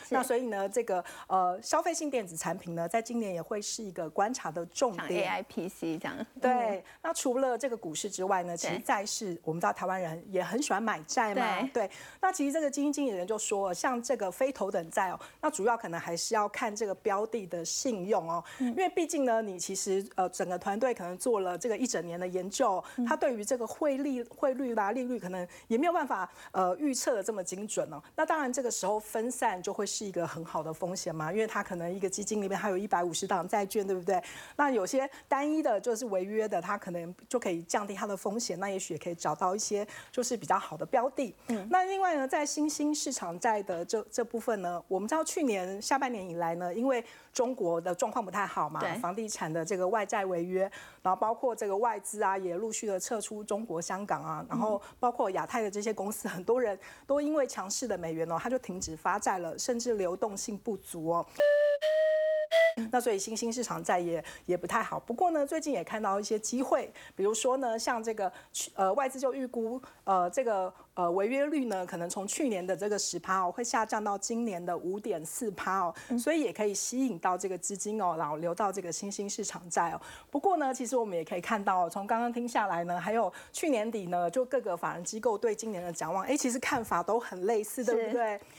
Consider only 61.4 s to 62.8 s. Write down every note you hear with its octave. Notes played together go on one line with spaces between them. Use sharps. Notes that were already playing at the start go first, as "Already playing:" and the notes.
Already playing: D5
D#5
E5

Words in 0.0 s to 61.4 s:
那所以呢，这个呃消费性电子产品呢，在今年也会是一个观察的重点。AI PC 这样。对，那除了这个股市之外呢，其实债市我们知道台湾人也很喜欢买债嘛。对，那其实这个基金经理人就说，像这个非头等债哦，那主要可能还是要看这个标的的信用哦，因为毕竟呢，你其实呃整个团队可能做了这个一整年的研究，他对于这个汇率汇率啦利率可能也没有办法呃预测的这么精准哦。那当然这个时候分散就会是一个很好的风险嘛，因为它可能一个基金里面还有一百五十档债券，对不对？那有些单一的就是违约的，它可能就可以降低它的风险，那也许也可以找到一些就是比较好的标的。嗯，那另外呢，在新兴市场债的这这部分呢，我们知道去年下半年以来呢，因为中国的状况不太好嘛，房地产的这个外债违约，然后包括这个外资啊也陆续的撤出中国香港啊，然后包括亚太的这些公司，很多人都因为强势的美元哦，它就停止发债了，甚至流动性不足哦。